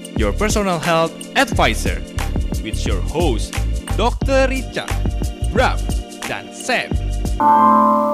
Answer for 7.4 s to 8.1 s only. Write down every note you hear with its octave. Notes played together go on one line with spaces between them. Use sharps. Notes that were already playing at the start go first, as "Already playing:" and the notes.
Already playing: A2 C4 D4 E4
C5